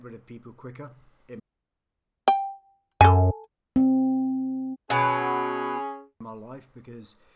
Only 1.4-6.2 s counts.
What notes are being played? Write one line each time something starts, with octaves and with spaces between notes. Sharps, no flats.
G5
F#2 A4 G#5
C4
B2 F#3 C#4 G#4